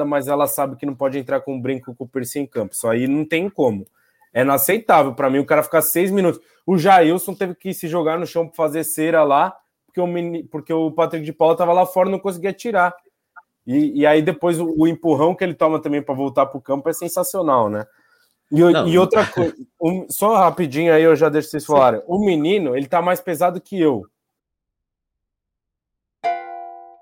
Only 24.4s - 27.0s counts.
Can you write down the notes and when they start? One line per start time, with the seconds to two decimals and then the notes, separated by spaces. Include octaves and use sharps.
26.24 F4 B4 F5 G5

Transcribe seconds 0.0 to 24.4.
mas ela sabe que não pode entrar com um brinco com o piercing em campo. Isso aí não tem como. É inaceitável para mim o cara ficar seis minutos. O Jailson teve que se jogar no chão para fazer cera lá, porque o, mini, porque o Patrick de Paula tava lá fora e não conseguia tirar. E, e aí depois o, o, empurrão que ele toma também para voltar para o campo é sensacional, né? E, não, e outra coisa, um, só rapidinho aí eu já deixo vocês falarem. O menino, ele tá mais pesado que eu.